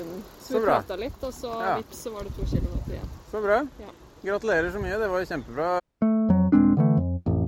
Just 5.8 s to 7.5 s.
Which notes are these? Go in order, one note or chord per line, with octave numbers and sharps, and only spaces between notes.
A3
F2 F#3
D#1 G#3 C4 D4
D3 E3 A3
F2
A1 F2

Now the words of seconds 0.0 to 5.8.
runden. Så, Så vi prata litt, og så Ja. vips, så var det to kilometer igjen. Så bra. Ja. Gratulerer så mye. Det var kjempebra